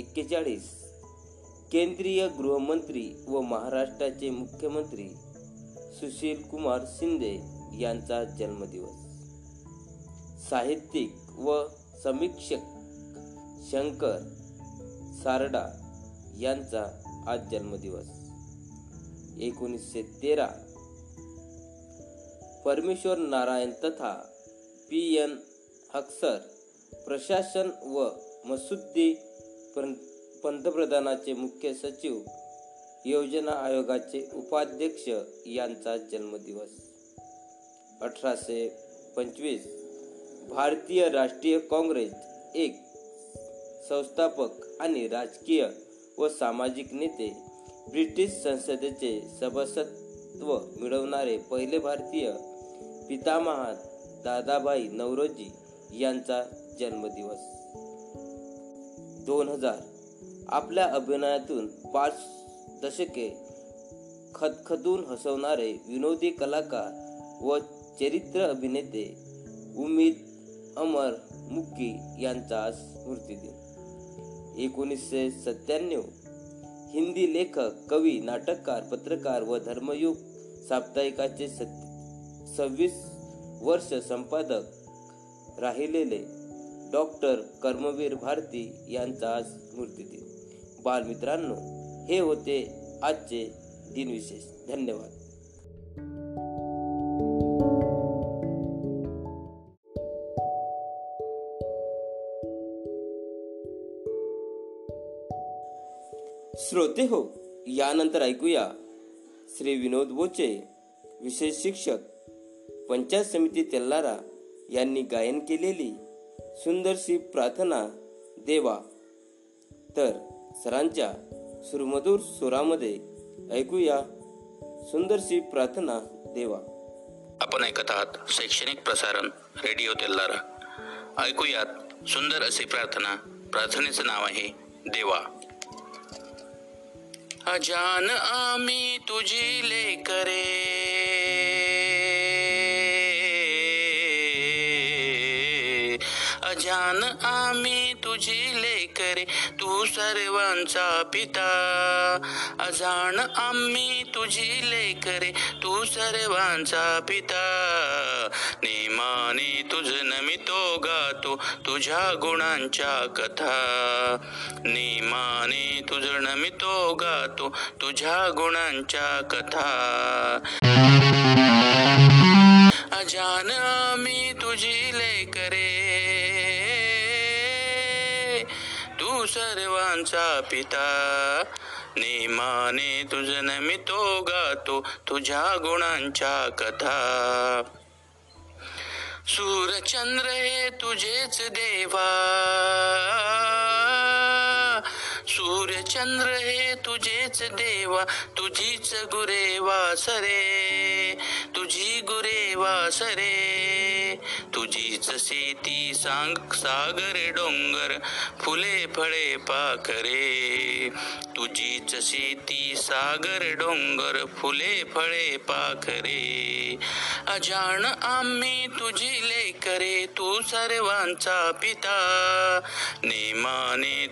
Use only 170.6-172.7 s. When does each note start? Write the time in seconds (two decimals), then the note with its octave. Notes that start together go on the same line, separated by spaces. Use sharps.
170.64 B2
170.77 C3
170.88 C#3
171.01 C#3
171.13 C#3
171.24 C3
171.36 C3
171.49 A#2
171.61 B2
171.73 C3
171.86 C#3
171.98 C#3
172.10 C#3
172.21 F#3
172.34 G3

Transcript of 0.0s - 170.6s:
एक्केचाळीस केंद्रीय गृहमंत्री व महाराष्ट्राचे मुख्यमंत्री सुशील कुमार शिंदे यांचा जन्मदिवस. साहित्यिक व समीक्षक शंकर सारडा यांचा आज जन्मदिवस. एकोणीसशे तेरा परमेश्वर नारायण तथा पी एन हक्सर प्रशासन व मसुद्दी पंतप्रधानाचे मुख्य सचिव योजना आयोगाचे उपाध्यक्ष यांचा जन्मदिवस. अठराशे पंचवीस भारतीय राष्ट्रीय काँग्रेस एक संस्थापक आणि राजकीय व सामाजिक नेते ब्रिटिश संसदेचे सभासदत्व मिळवणारे पहिले भारतीय पितामहा दादाभाई नवरोजी यांचा जन्मदिवस. दोन हजार आपल्या अभिनयातून पाच दशके खदखदून हसवणारे विनोदी कलाकार व चरित्र अभिनेते उमेद अमर मुक्की यांचा स्मृतिदिन. एकोणीसशे सत्त्याण्णव हिंदी लेखक कवी नाटककार पत्रकार व धर्मयुग साप्ताहिकाचे सत्य सव्वीस वर्ष संपादक राहिलेले डॉक्टर कर्मवीर भारती यांचा आज स्मृतिदिन बालमित्रांनो हे होते आजचे दिनविशेष. धन्यवाद. श्रोते हो यानंतर ऐकूया श्री विनोद बोचे विशेष शिक्षक पंचायत समिती तेल्लारा यांनी गायन केलेली सुंदरशी प्रार्थना देवा. तर सरांच्या सुरमधूर सुरामध्ये ऐकूया सुंदरशी प्रार्थना देवा. आपण ऐकत आहात शैक्षणिक प्रसारण रेडिओ तेल्लारा ऐकूयात सुंदर अशी प्रार्थना. प्रार्थनेचं नाव आहे देवा. अजान आम्ही तुझी लेकरे अजान आम्ही तुझी लेकरे तू सर्वांचा पिता. अजान आम्ही तुझी लेकरे तू सर्वांचा पिता. नेमाने तुझ नमितो गातो तुझ्या गुणांच्या कथा. नेमाने तुझ नमितो गातो तुझ्या गुणांच्या कथा.